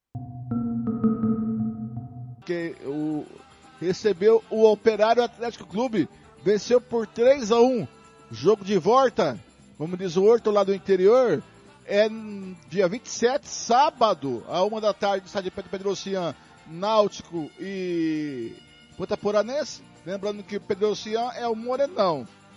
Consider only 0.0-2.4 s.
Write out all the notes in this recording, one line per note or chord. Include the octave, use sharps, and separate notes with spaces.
B2
B2 A#3
B2 A3
A3
B2 A3
B2
B2